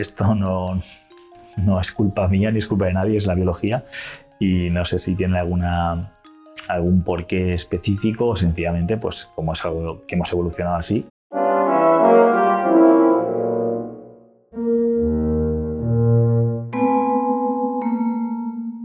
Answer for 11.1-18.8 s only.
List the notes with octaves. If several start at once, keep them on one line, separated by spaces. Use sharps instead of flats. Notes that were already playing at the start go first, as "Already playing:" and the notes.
G3 B3 C#4 D4 F4
E2 C#4 B4 E5
G#2 F#3 A#3 D#4
G3 F4 G4
F3 A#3 C4 C#4 E4
B1 A#2
A#3
D#2
A#2
A3 B3 C4 B4 G#5
A3 A#3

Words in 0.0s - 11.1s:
esto no, no es culpa mía ni es culpa de nadie, es la biología y no sé si tiene alguna algún porqué específico o sencillamente pues como es algo que hemos evolucionado así